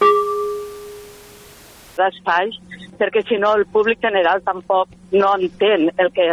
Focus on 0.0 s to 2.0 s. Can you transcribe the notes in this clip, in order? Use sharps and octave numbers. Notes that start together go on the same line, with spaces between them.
G#4 D6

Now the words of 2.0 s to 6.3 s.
d'espais, perquè si no el públic general tampoc no entén el que